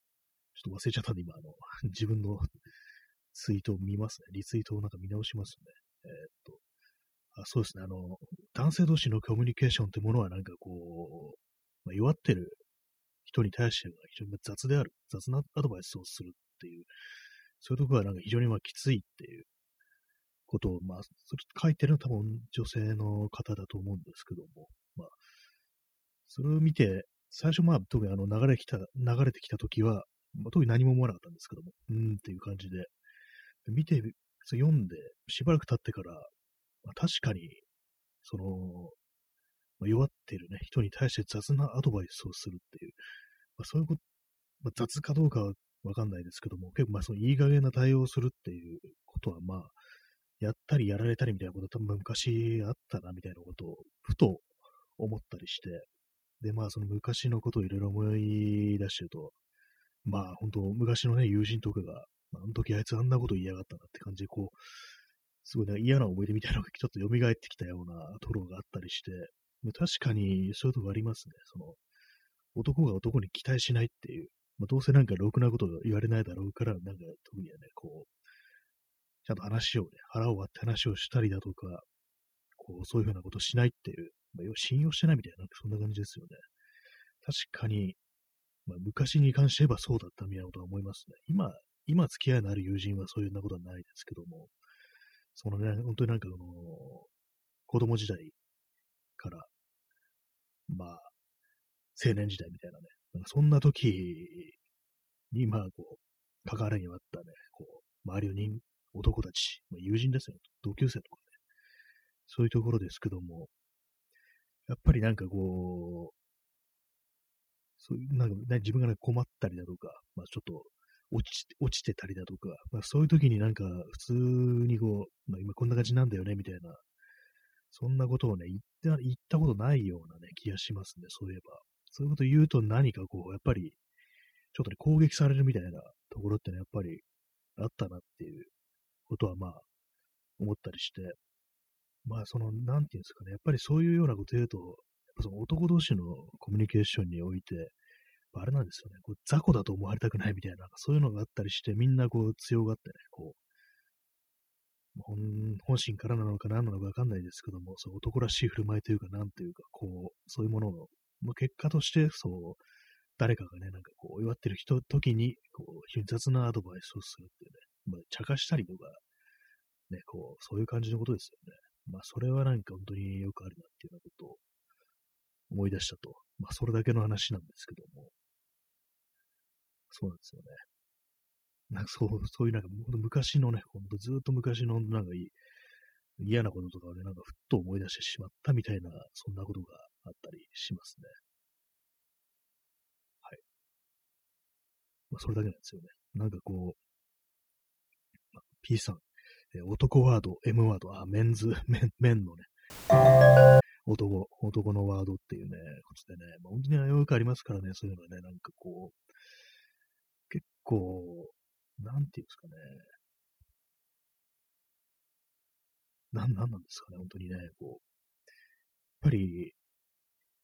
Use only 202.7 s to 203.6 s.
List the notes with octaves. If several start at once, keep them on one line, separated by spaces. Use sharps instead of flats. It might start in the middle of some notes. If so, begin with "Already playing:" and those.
C2 C3 G3 C4 E5
E5
D5
C5